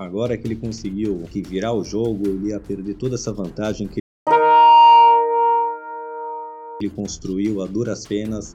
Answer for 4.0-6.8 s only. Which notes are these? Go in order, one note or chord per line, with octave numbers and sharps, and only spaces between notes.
D#4 A#4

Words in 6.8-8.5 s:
ele construiu a duras penas.